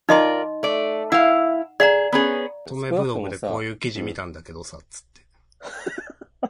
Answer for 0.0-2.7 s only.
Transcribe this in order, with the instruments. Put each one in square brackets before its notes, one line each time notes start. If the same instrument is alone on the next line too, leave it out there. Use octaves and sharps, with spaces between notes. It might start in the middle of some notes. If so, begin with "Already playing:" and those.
[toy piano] D#4 D#5 C6 [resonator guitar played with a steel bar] F4 A#4 D5
[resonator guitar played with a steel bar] A3 D5
[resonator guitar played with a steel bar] E4 F5 [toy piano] F#5
[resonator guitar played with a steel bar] G#4 [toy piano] D5 F5 A#5
[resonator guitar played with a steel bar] B3 C#4 G#4